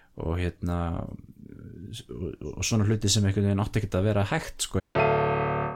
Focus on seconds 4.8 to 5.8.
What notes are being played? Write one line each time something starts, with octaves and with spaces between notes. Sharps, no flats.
D1 A4 E5 F5 D#7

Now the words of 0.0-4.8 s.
og hérna og, og svona hluti sem einhvern veginn átti ekki að vera hægt sko